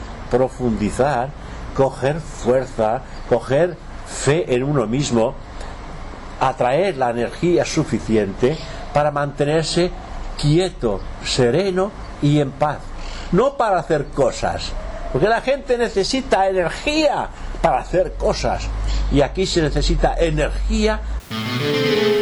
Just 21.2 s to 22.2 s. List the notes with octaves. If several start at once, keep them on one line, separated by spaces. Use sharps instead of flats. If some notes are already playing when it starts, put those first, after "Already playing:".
A2
B2
D3 A4
C4
B3 G#4
A3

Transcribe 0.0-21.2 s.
profundizar, coger fuerza, coger fe en uno mismo, atraer la energía suficiente para mantenerse quieto, sereno y en paz. No para hacer cosas, porque la gente necesita energía para hacer cosas y aquí se necesita energía